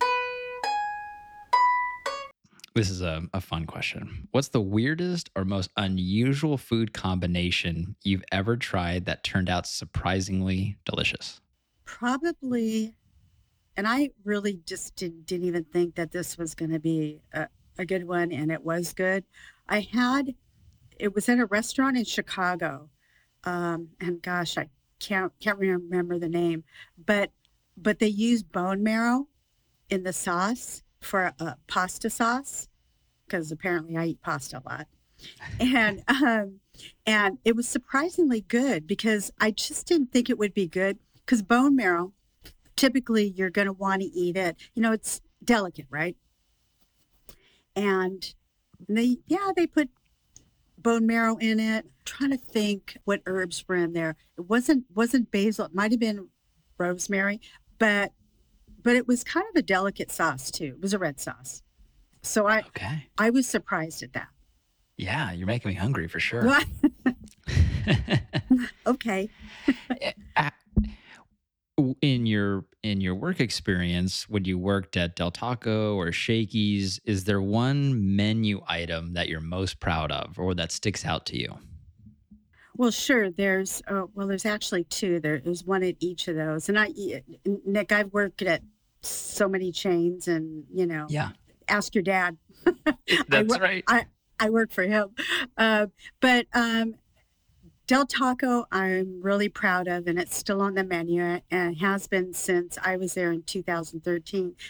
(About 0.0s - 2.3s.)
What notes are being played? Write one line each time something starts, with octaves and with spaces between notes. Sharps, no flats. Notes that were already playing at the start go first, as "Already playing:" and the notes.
B4
G#5
B5
C#5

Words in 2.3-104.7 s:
this is a, a fun question. What's the weirdest or most unusual food combination you've ever tried that turned out surprisingly delicious? Probably, and I really just did, didn't even think that this was going to be a, a good one, and it was good. I had, it was at a restaurant in Chicago, um, and gosh, I can't can't remember the name, but but they use bone marrow in the sauce for a, a pasta sauce because apparently I eat pasta a lot, and um, and it was surprisingly good because I just didn't think it would be good because bone marrow typically you're going to want to eat it. You know, it's delicate, right? And they yeah they put bone marrow in it. I'm trying to think what herbs were in there. It wasn't wasn't basil. It might have been rosemary, but but it was kind of a delicate sauce too. It was a red sauce. So I Okay. I was surprised at that. Yeah, you're making me hungry for sure. okay. In your in your work experience when you worked at Del Taco or Shakey's, is there one menu item that you're most proud of or that sticks out to you? Well, sure. There's uh, well, there's actually two. There's one at each of those. And I, Nick, I've worked at so many chains, and you know, Yeah, ask your dad. that's wo- right. I I work for him, uh, but um, Del Taco, I'm really proud of, and it's still on the menu and has been since I was there in 2013.